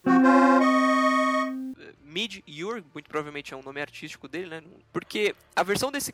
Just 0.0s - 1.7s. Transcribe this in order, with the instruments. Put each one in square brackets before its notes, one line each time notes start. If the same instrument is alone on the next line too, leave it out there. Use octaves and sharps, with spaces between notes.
[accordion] F3 F#4 [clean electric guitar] C4
[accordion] C#4 F4 C5
D#5 C#6